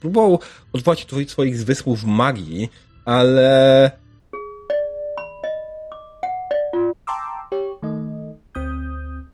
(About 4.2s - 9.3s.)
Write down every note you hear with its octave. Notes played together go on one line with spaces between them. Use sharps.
G#4
D5
B5
D#5
D6
F#5
D5
F4
G5 A5 A#5 C6 D6 E6
G4 C#5
D#3 A3 D#5
D2 C4 D#6 G6